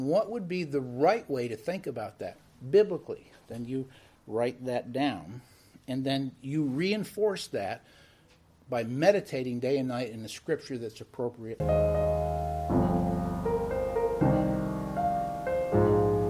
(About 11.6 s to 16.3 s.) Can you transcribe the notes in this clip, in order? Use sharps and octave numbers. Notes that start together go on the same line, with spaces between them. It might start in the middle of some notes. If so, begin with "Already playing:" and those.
Already playing: D#2 D#3 G#3 C5
D#5
D#5
G1 F2 C3 F3
A#4
C5
A#4
C2 C3 D#3 C5
F5
C5
A#1 G#2 F3 G#3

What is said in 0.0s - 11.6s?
what would be the right way to think about that biblically? Then you write that down And then you reinforce that by meditating day and night in the scripture that's appropriate